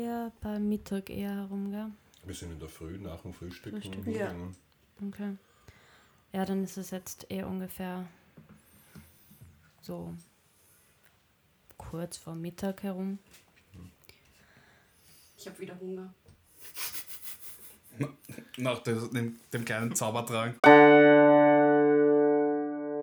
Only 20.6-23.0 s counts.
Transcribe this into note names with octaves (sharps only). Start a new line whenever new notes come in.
D3 F#5